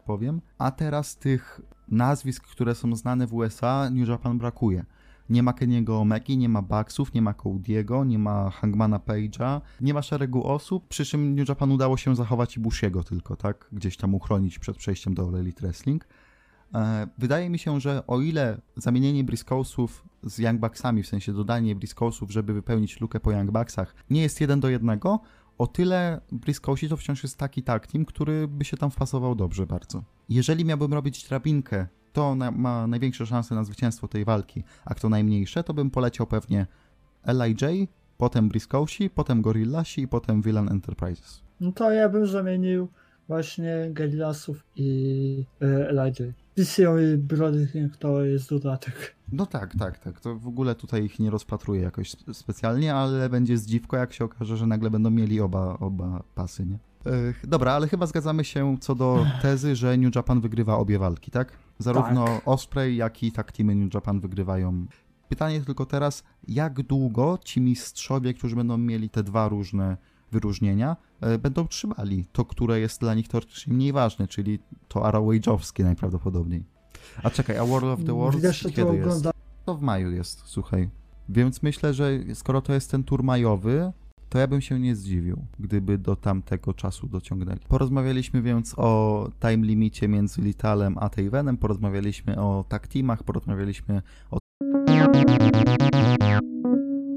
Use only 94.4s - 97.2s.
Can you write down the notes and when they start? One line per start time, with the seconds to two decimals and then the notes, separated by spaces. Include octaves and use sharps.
94.61 C#4
94.74 C#4
94.87 D#3 B3
95.01 C#4
95.13 C#3 B3 D#4
95.28 B2
95.40 A2
95.54 A2
95.66 B2
95.80 C#3
95.93 C#3
96.01 A2
96.06 B2
96.21 G#2
96.65 B3
96.73 C#4